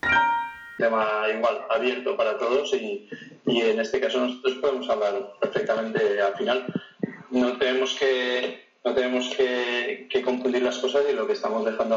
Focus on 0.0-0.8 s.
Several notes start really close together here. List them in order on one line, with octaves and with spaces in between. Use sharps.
A#6 F6 D7 G6 A#5